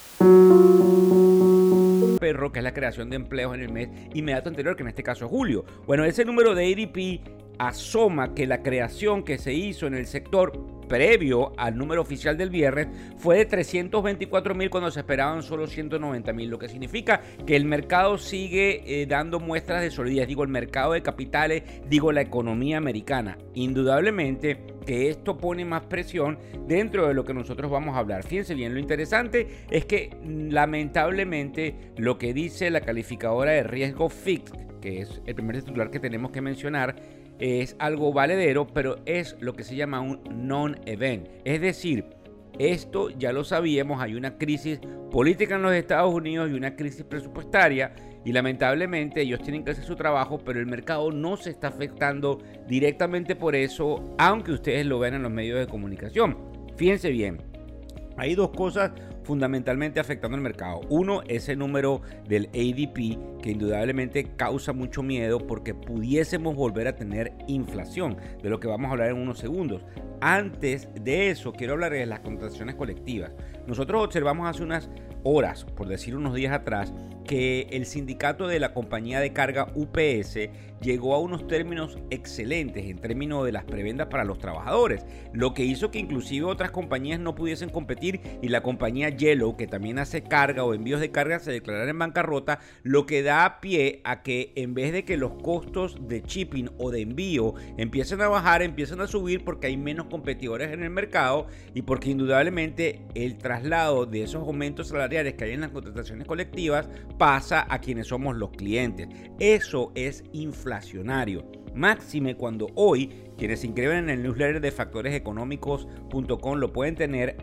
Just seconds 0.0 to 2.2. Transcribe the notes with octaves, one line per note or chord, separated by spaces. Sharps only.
F#3
F4
F#3
F#3
F#3
F#3
A#3